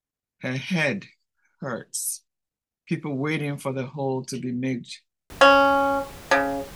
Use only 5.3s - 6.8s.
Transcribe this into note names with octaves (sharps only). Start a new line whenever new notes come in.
C#4
C#3